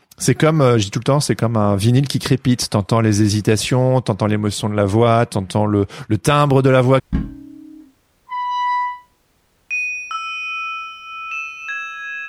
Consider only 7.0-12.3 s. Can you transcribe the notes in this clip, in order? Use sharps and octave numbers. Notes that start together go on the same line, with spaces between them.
C#4 D#4
B5
D#7
E6
E7
G#6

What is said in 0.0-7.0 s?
c'est comme, euh, je dis tout le temps, c'est comme un vinyle qui crépite. T'entends les hésitations, t'entends l'émotion de la voix, t'entends le, le timbre de la voix